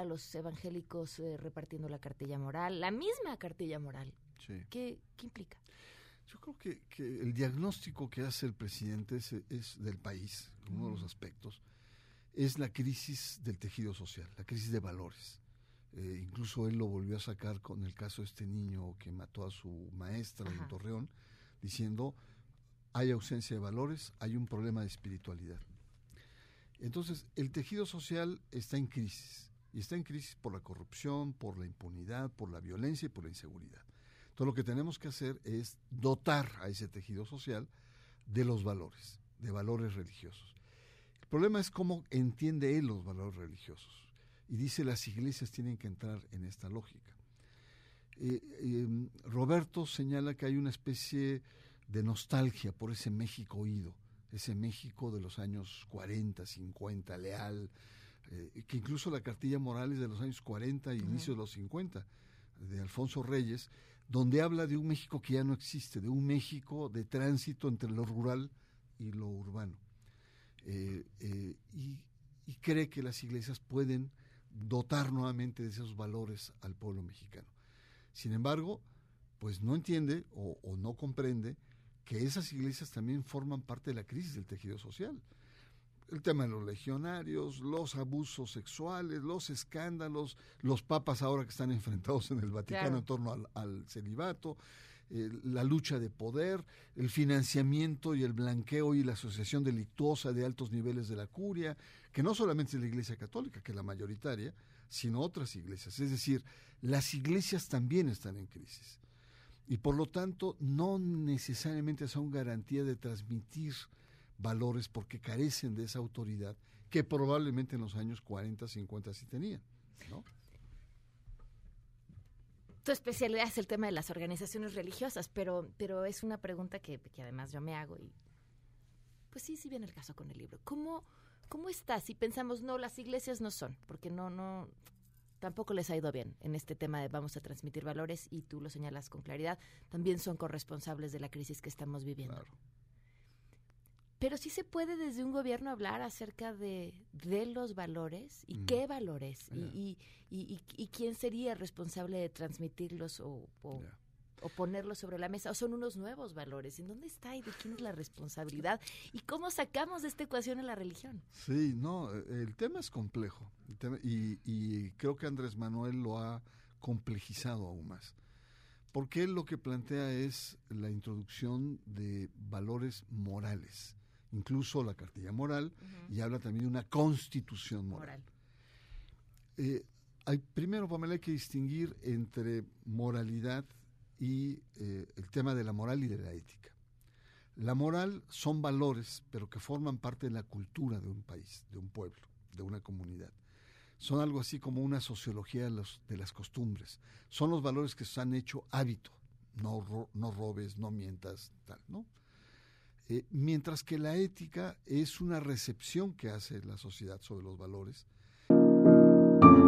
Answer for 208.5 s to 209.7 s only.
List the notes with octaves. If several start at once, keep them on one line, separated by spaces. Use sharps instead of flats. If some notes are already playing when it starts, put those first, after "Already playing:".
Already playing: C#3 F3 A#3 D#4
C#3 F3 A#3 D#4
F2 C#3 F3 A3 C#4 D6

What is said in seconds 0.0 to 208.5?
a los evangélicos eh, repartiendo la cartilla moral, la misma cartilla moral. ¿Qué, ¿Qué implica? Yo creo que, el diagnóstico que hace el presidente es, del país, uno de los aspectos, es la crisis del tejido social, la crisis de valores. Eh, incluso él lo volvió a sacar con el caso de este niño que mató a su maestra en Torreón, diciendo, hay ausencia de valores, hay un problema de espiritualidad. Entonces, el tejido social está en crisis, y está en crisis por la corrupción, por la impunidad, por la violencia y por la inseguridad. Entonces lo que tenemos que hacer es dotar a ese tejido social de los valores, de valores religiosos. El problema es cómo entiende él los valores religiosos. Y dice las iglesias tienen que entrar en esta lógica. Eh, em, Roberto señala que hay una especie de nostalgia por ese México oído, ese México de los años 40, 50, leal, eh, que incluso la cartilla Morales de los años 40 e inicio de los 50, de Alfonso Reyes, donde habla de un México que ya no existe, de un México de tránsito entre lo rural y lo urbano. Eh, eh, y, cree que las iglesias pueden dotar nuevamente de esos valores al pueblo mexicano. Sin embargo, pues no entiende o, o no comprende que esas iglesias también forman parte de la crisis del tejido social el tema de los legionarios, los abusos sexuales, los escándalos, los papas ahora que están enfrentados en el Vaticano en torno al, celibato, eh, la lucha de poder, el financiamiento y el blanqueo y la asociación delictuosa de altos niveles de la curia, que no solamente es la Iglesia Católica, que es la mayoritaria, sino otras iglesias. Es decir, las iglesias también están en crisis. Y por lo tanto, no necesariamente son garantía de transmitir valores porque carecen de esa autoridad que probablemente en los años 40, 50 sí tenían, ¿no? Tu especialidad es el tema de las organizaciones religiosas, pero, pero es una pregunta que, que además yo me hago y pues sí, sí viene el caso con el libro. ¿Cómo, cómo está? Si pensamos, no, las iglesias no son, porque no, no, tampoco les ha ido bien en este tema de vamos a transmitir valores y tú lo señalas con claridad, también son corresponsables de la crisis que estamos viviendo. Claro. Pero sí se puede desde un gobierno hablar acerca de, de los valores y qué valores y, y, y, quién sería responsable de transmitirlos o, o, ponerlos sobre la mesa. O son unos nuevos valores. ¿En dónde está y de quién es la responsabilidad? ¿Y cómo sacamos de esta ecuación a la religión? Sí, no, el tema es complejo. y, creo que Andrés Manuel lo ha complejizado aún más porque él lo que plantea es la introducción de valores morales incluso la cartilla moral, y habla también de una constitución moral. Eh, hay, primero, Pamela, hay que distinguir entre moralidad y eh, el tema de la moral y de la ética. La moral son valores, pero que forman parte de la cultura de un país, de un pueblo, de una comunidad. Son algo así como una sociología de, los, de las costumbres. Son los valores que se han hecho hábito. No, no robes, no mientas, tal, ¿no? Eh, mientras que la ética es una recepción que hace la sociedad sobre los valores,